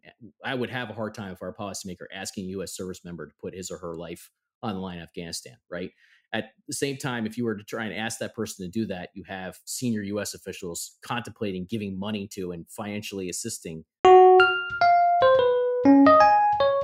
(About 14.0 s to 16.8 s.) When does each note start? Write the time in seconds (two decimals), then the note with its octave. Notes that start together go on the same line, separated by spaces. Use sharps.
14.05 F#4
14.40 F6
14.81 F5
15.22 C5
15.39 B4
15.85 C#4
16.07 D#5
16.20 G#5
16.60 C#5